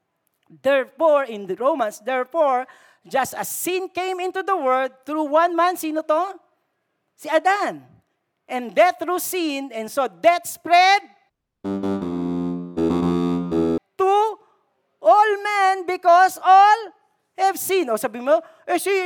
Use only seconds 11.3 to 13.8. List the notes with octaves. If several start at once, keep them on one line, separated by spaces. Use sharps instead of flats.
G2
G2
F2
E2
F2
F2
E2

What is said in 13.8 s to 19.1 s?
to all men because all have sinned. O sabi mo, eh si,